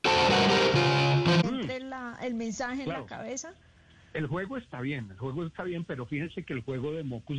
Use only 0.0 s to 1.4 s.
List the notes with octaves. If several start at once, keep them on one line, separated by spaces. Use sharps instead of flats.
F#4 A4 C5 A5
G3 F#4 A#4 B4 F#5
G4 A#4 C5
C#3 F4
E3 F3 C5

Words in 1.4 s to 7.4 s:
entre el mensaje en la cabeza. El juego está bien, el juego está bien, pero fíjense que el juego de Mocus